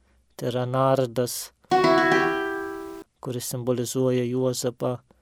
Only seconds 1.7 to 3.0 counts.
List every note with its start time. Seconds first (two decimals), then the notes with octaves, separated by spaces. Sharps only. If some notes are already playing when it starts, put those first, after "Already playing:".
1.71 F#4
1.84 E4
1.98 F#4
2.11 G4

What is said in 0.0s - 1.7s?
tai yra nardas,